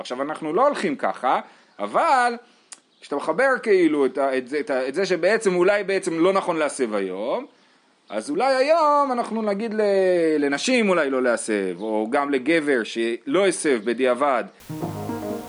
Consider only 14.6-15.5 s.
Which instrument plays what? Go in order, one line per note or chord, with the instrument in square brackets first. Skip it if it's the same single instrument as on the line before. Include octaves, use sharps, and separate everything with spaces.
[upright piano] D#3
[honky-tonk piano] G#1 G#2 D#3 [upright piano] F3
[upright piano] G#3
A#3
G#3
A#3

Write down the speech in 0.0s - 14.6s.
עכשיו אנחנו לא הולכים ככה, אבל כשאתה מחבר כאילו את, את, את, את זה שבעצם אולי בעצם לא נכון להסב היום, אז אולי היום אנחנו נגיד לנשים אולי לא להסב, או גם לגבר שלא הסב בדיעבד,